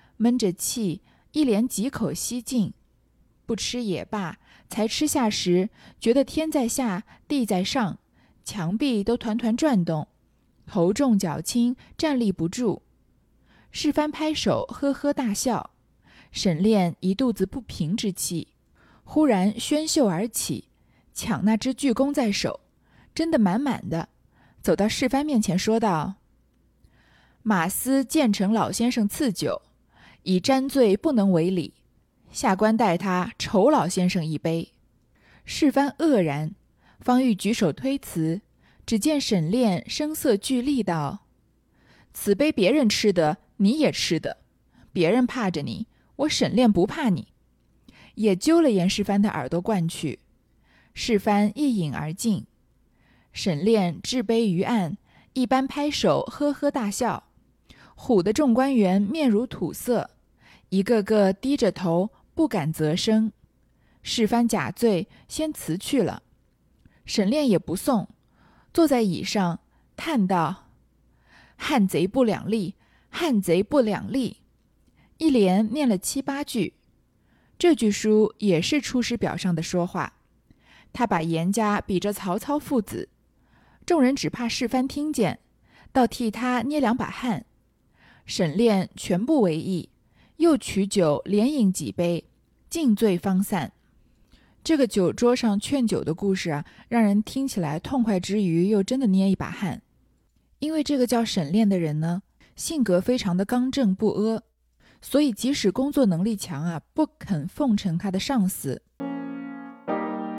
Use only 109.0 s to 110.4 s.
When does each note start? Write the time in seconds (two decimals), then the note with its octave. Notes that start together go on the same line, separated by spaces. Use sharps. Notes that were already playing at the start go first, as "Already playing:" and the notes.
Already playing: F3 A#3 C#4
109.88 G3 A#3 D#4 G4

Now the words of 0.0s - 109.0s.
闷着气，一连几口吸尽。不吃也罢，才吃下时，觉得天在下，地在上，墙壁都团团转动，头重脚轻，站立不住。世蕃拍手，呵呵大笑。沈炼一肚子不平之气，忽然宣袖而起，抢那只巨弓在手，斟得满满的，走到世蕃面前说道：“马司建成老先生赐酒，已沾醉不能为礼，下官代他酬老先生一杯。”世蕃愕然，方欲举手推辞，只见沈炼声色俱厉道：“此杯别人吃的，你也吃的，别人怕着你。”我沈炼不怕你，也揪了严世蕃的耳朵灌去。世蕃一饮而尽。沈炼置杯于案，一般拍手，呵呵大笑，唬得众官员面如土色，一个个低着头，不敢啧声。世蕃假罪，先辞去了。沈炼也不送，坐在椅上，叹道：“汉贼不两立，汉贼不两立。”一连念了七八句，这句书也是出师表上的说话。他把严家比着曹操父子，众人只怕世蕃听见，倒替他捏两把汗。沈炼全部为意，又取酒连饮几杯，尽醉方散。这个酒桌上劝酒的故事啊，让人听起来痛快之余，又真的捏一把汗。因为这个叫沈炼的人呢，性格非常的刚正不阿。所以，即使工作能力强啊，不肯奉承他的上司。